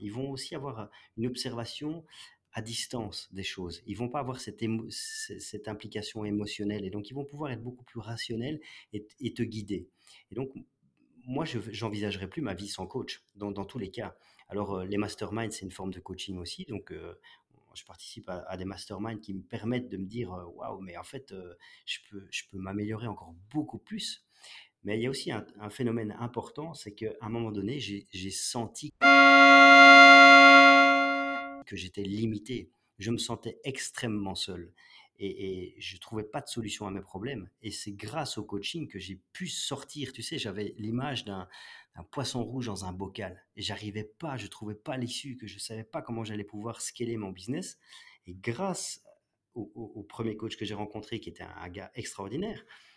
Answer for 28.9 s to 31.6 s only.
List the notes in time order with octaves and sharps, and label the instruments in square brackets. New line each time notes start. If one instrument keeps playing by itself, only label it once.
[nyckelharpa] C#4 F5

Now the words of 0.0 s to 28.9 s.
Ils vont aussi avoir une observation à distance des choses. Ils vont pas avoir cette, implication émotionnelle et donc ils vont pouvoir être beaucoup plus rationnels et, te guider. Et donc, moi, je plus ma vie sans coach, dans tous les cas. Alors, euh, les masterminds, c'est une forme de coaching aussi. Donc, euh, je participe à, des masterminds qui me permettent de me dire euh, waouh, mais en fait, je peux, je peux m'améliorer encore beaucoup plus. Mais il y a aussi un, phénomène important, c'est qu'à un moment donné, j'ai senti